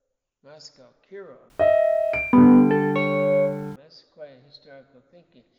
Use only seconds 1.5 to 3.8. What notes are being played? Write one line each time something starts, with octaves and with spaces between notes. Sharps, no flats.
D#5 E5
D7
D3 G3 B3
A4
C#5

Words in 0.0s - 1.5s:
Moscow, Kirill.